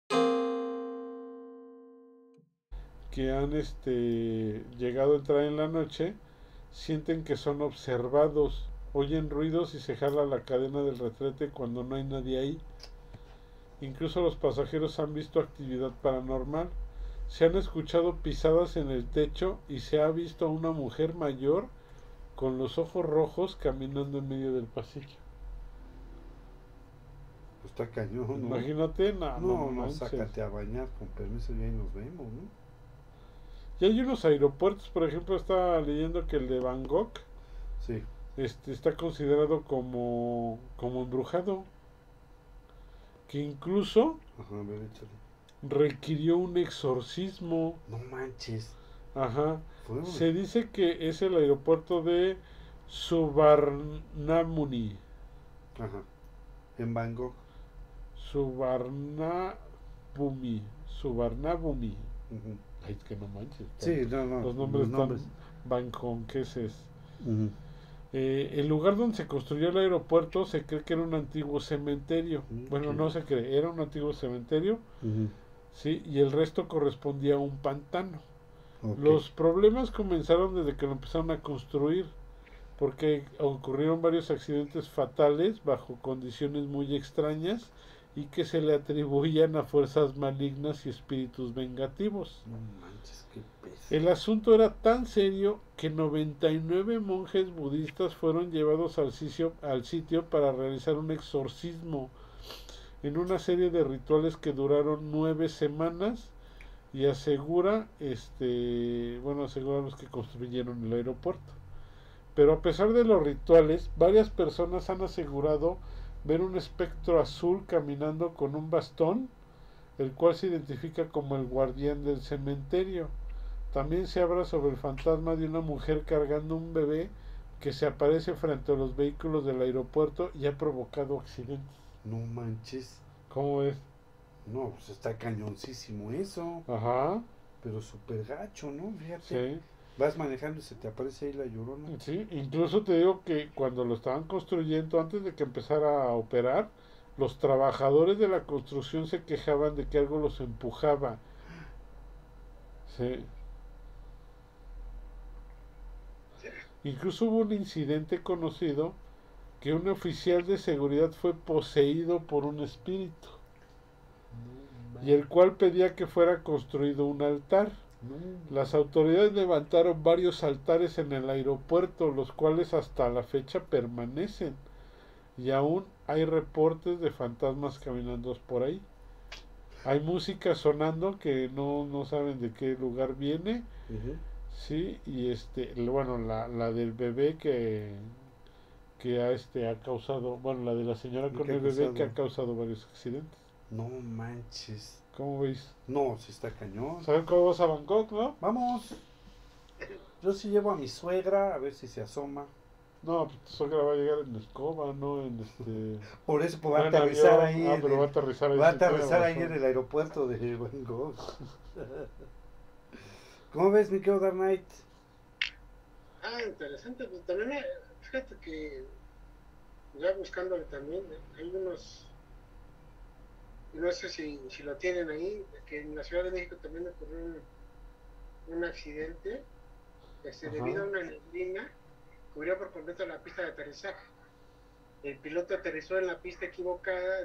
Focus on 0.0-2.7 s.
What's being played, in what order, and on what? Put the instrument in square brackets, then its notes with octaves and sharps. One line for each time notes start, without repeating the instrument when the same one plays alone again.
[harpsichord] A#3 C4 G#4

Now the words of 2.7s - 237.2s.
que han este llegado a entrar en la noche sienten que son observados, oyen ruidos y se jala la cadena del retrete cuando no hay nadie ahí. Incluso los pasajeros han visto actividad paranormal. Se han escuchado pisadas en el techo y se ha visto a una mujer mayor con los ojos rojos caminando en medio del pasillo. Pues está cañón, ¿no? Imagínate, no, no, no sácate a bañar, con permiso, y ahí nos vemos, ¿no? Y hay unos aeropuertos, por ejemplo, estaba leyendo que el de Bangkok Sí. este, está considerado como, como embrujado. Que incluso Ajá, ver, requirió un exorcismo. No manches. Ajá. Se dice que es el aeropuerto de Suvarnamuni. Ajá. En Bangkok. Subarna Bumi. Subarna Bumi. Ay, que no manches. Sí, no, no. Los nombres, los nombres. tan Bangkokeses. Eh, el lugar donde se construyó el aeropuerto se cree que era un antiguo cementerio. Mm, Bueno, no se cree, era un antiguo cementerio, sí, y el resto correspondía a un pantano. Los problemas comenzaron desde que lo empezaron a construir, porque ocurrieron varios accidentes fatales bajo condiciones muy extrañas y que se le atribuían a fuerzas malignas y espíritus vengativos. No manches, qué. El asunto era tan serio que 99 monjes budistas fueron llevados al sitio, al sitio para realizar un exorcismo en una serie de rituales que duraron nueve semanas y asegura, este, bueno, aseguran los que construyeron el aeropuerto. Pero a pesar de los rituales, varias personas han asegurado ver un espectro azul caminando con un bastón, el cual se identifica como el guardián del cementerio. También se habla sobre el fantasma de una mujer cargando un bebé que se aparece frente a los vehículos del aeropuerto y ha provocado accidentes. No manches. ¿Cómo es? No, pues está cañoncísimo eso. Ajá, Pero súper gacho, ¿no? Fíjate. sí. Vas manejando y se te aparece ahí la llorona. Sí, incluso te digo que cuando lo estaban construyendo, antes de que empezara a operar, los trabajadores de la construcción se quejaban de que algo los empujaba. Sí. Incluso hubo un incidente conocido que un oficial de seguridad fue poseído por un espíritu y el cual pedía que fuera construido un altar. Las autoridades levantaron varios altares en el aeropuerto, los cuales hasta la fecha permanecen. Y aún hay reportes de fantasmas caminando por ahí. Hay música sonando que no, no saben de qué lugar viene. Sí, y este, bueno, la, la del bebé que, que ha, este, ha causado, bueno, la de la señora ¿Y con el bebé que ha causado varios accidentes. No manches. ¿Cómo veis? No, sí está cañón. ¿Saben cómo vas a Bangkok, no? Vamos. Yo sí llevo a mi suegra a ver si se asoma. No, pues tu suegra va a llegar en escoba, no en este... Por eso pues, va a no aterrizar ahí. Ah, en pero el- va a aterrizar ahí. va a aterrizar ahí en el aeropuerto de Bangkok. ¿Cómo ves, mi querido Dark Knight? Ah, interesante. Pues también, me- fíjate que ya buscándole también, ¿eh? hay unos, no sé si, si lo tienen ahí, que en la Ciudad de México también ocurrió un, un accidente, este, debido a una neblina, cubrió por completo la pista de aterrizaje. El piloto aterrizó en la pista equivocada,